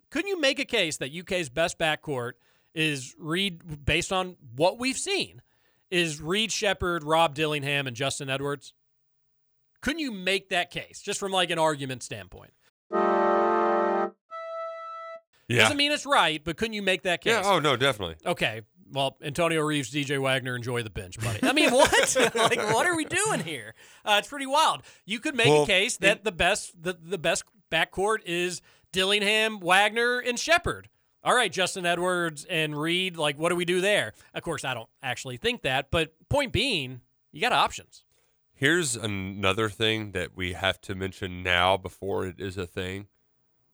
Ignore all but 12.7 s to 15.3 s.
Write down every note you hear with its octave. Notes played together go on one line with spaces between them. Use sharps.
G3 A3 F4 G4 A4 D#5
E5